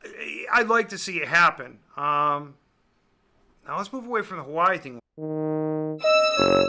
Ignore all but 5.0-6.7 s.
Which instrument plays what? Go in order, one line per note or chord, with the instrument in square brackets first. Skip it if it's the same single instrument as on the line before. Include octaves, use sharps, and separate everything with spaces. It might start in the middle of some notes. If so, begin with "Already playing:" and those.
[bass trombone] D#3
[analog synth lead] D#5 [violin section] E6
[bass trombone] F#1 [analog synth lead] C#5